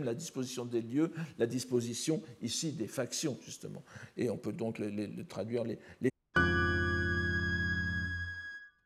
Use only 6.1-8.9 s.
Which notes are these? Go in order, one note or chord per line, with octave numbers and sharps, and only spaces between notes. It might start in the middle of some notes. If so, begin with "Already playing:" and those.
G#1 F2 G#2 C#3 F3 D6 F#6 G#6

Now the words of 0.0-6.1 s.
la disposition des lieux, la disposition ici des factions, justement. Et on peut donc les, traduire, les,